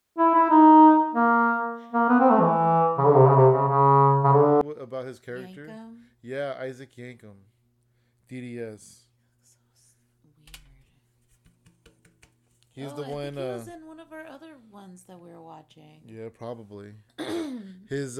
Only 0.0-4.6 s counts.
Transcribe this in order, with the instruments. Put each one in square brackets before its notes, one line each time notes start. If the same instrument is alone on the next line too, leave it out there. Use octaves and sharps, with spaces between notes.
[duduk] E4
E4
D#4
A#3
A#3
B3
C4
A3
E3
C#3
D3
C3
C#3
C3
C#3
C#3
C#3
D3